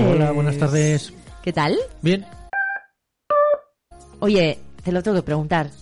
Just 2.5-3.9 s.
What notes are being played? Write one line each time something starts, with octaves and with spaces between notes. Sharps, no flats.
G5
D5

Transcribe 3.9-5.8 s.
Oye, te lo tengo que preguntar.